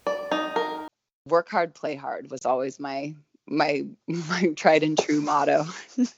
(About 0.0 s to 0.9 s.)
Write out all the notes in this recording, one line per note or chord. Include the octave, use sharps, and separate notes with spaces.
D5
D#4
A#4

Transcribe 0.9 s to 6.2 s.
work hard, play hard was always my my my tried and true motto.